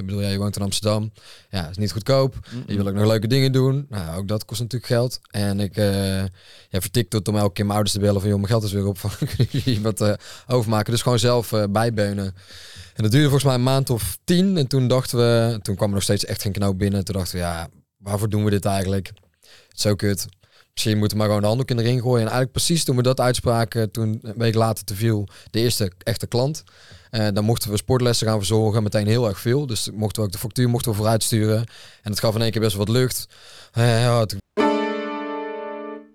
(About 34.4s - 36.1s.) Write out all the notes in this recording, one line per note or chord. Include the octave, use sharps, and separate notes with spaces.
G#3 A3 D4 A4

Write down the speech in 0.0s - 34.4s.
Ik bedoel, ja, je woont in Amsterdam. Ja, is niet goedkoop. Je wil ook nog leuke dingen doen. Nou, ook dat kost natuurlijk geld. En ik ja, vertikte het om elke keer mijn ouders te bellen van... joh, mijn geld is weer op. Van, wat overmaken? Dus gewoon zelf bijbeunen. En dat duurde volgens mij een maand of tien. En toen dachten we... Toen kwam er nog steeds echt geen knoop binnen. Toen dachten we, ja, waarvoor doen we dit eigenlijk? Zo kut. Misschien moeten we maar gewoon de handdoek in de ring gooien. En eigenlijk precies toen we dat uitspraken... Toen een week later te viel de eerste echte klant... Eh, dan mochten we sportlessen gaan verzorgen, meteen heel erg veel. Dus mochten we ook de factuur mochten we vooruit sturen. En het gaf in één keer best wat lucht. Eh,